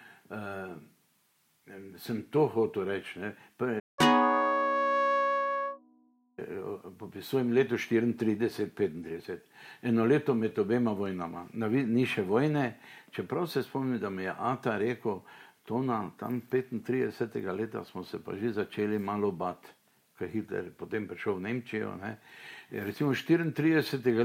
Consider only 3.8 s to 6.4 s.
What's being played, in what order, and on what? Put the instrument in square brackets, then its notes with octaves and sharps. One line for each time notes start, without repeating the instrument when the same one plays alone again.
[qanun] B3 D#4 G#4 [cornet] C#5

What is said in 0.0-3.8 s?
e, sem to hotel reči.